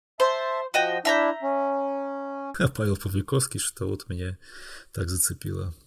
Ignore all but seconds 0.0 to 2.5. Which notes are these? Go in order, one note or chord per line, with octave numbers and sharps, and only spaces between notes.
C5 E5 A5
F3 F#4 D#5 G5
D4 E4 E5 A#5 G6
C#4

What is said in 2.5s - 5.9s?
Павел Павликовский, что вот меня так зацепило.